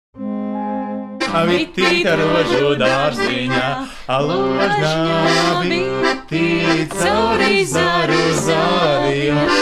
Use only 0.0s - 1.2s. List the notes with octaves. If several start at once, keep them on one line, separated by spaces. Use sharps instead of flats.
G#3 C4
G#5